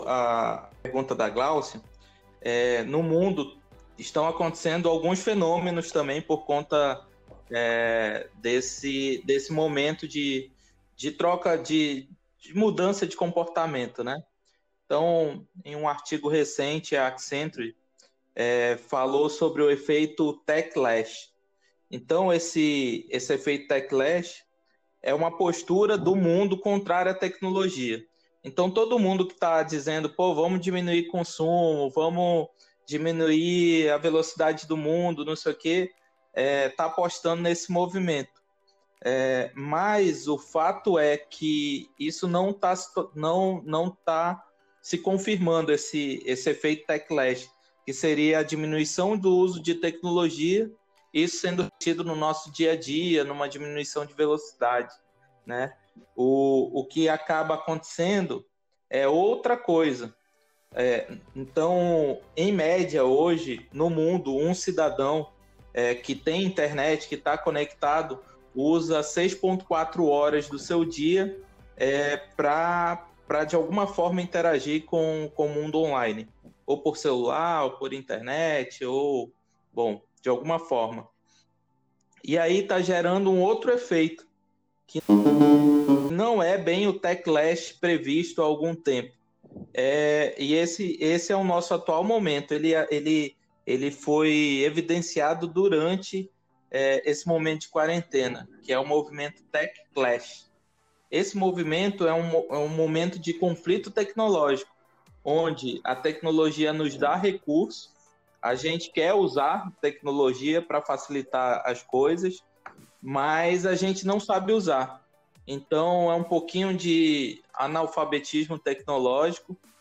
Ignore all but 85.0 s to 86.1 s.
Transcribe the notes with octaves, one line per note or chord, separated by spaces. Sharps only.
G#2
D3
D3
C#3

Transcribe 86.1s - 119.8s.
não é bem o techlash previsto há algum tempo. É, e esse, esse é o nosso atual momento. Ele, ele, ele foi evidenciado durante é, esse momento de quarentena, que é o movimento Tech Clash. Esse movimento é um, é um momento de conflito tecnológico, onde a tecnologia nos dá recursos, a gente quer usar tecnologia para facilitar as coisas, mas a gente não sabe usar. Então é um pouquinho de analfabetismo tecnológico